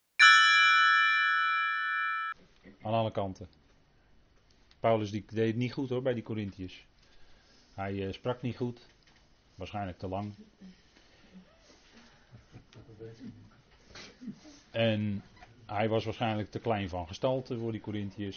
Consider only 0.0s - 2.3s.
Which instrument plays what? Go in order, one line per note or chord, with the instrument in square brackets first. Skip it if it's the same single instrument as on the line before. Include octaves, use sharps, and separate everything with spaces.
[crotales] E6 F#6 G#6 A6 D7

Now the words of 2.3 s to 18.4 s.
Aan alle kanten. Paulus die deed niet goed hoor bij die Corinthiërs. Hij uh, sprak niet goed. Waarschijnlijk te lang. En hij was waarschijnlijk te klein van gestalte voor die Corinthiërs.